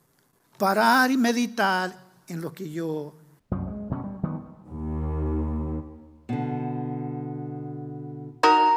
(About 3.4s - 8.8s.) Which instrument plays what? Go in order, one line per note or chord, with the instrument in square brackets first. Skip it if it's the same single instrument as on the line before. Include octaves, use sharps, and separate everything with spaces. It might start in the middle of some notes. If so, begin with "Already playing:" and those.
[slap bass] C2 F#2 F3
G#3
D2 B2 A3 C#4
G3
D#3 F3 G3 B3
[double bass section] D#2
[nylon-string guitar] B2 D3
[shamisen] D#4 F#4 A#4 [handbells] A#5